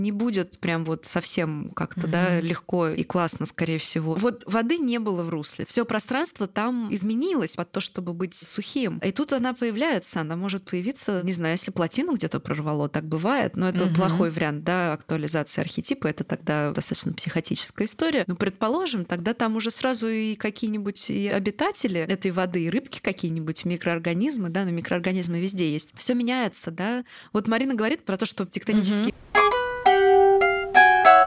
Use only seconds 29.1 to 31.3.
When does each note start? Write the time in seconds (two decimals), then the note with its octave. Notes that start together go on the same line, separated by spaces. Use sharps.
29.35 G#4 G#5 C#6 D6
29.51 B4
29.86 G4 F#5
30.41 F5
30.75 F#4 G5 G#5
31.04 E4 C#5 F#5 E6